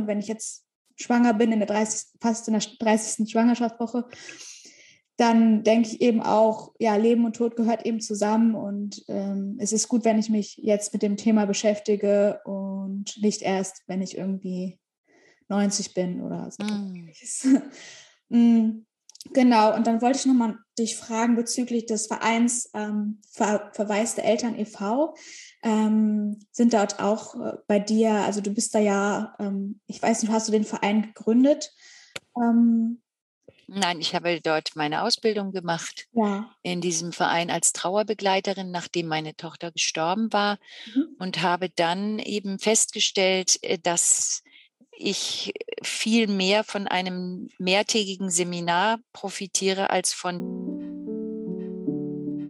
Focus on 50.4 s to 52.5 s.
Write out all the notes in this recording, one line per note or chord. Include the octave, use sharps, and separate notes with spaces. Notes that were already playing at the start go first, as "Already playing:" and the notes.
Already playing: F#3 A3 B3
D4
A3
F#3
D3
D4